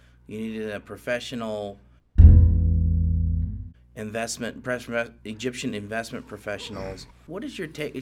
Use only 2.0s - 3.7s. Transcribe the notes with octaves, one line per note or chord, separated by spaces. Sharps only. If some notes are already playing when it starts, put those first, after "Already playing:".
G#1 E2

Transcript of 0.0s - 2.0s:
you needed a professional